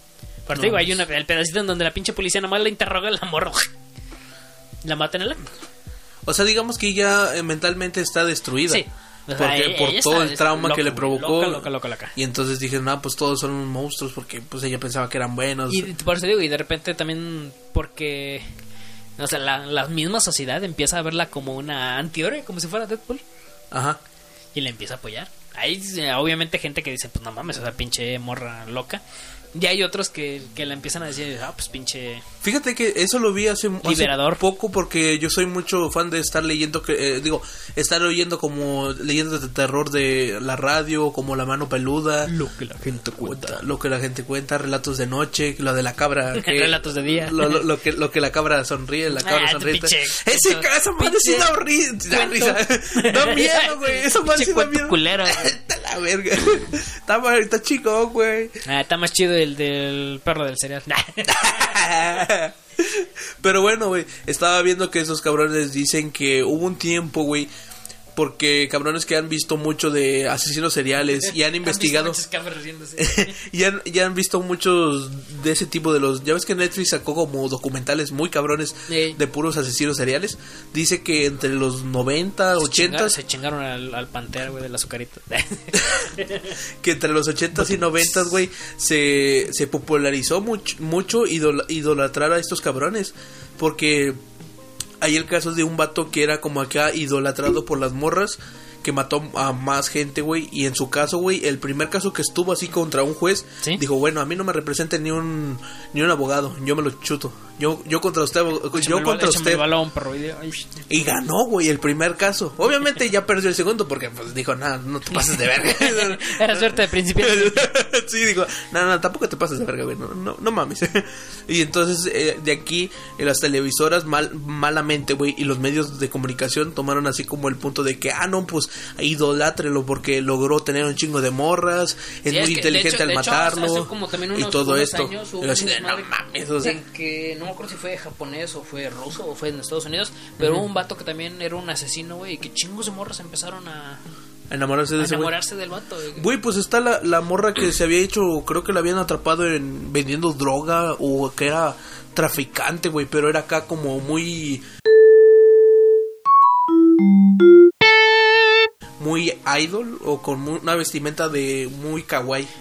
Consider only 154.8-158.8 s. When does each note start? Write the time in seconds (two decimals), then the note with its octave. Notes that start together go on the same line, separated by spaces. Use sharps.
154.86 A4
156.26 C#6
156.42 B5
156.68 E4
156.99 G3
157.40 F4
157.82 A4